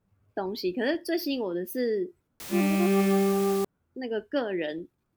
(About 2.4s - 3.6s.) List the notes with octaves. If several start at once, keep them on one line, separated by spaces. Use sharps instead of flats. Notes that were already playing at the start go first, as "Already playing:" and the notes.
G3 F4
D4
D#4
F4
G4
G4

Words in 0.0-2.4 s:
东西。可是最吸引我的是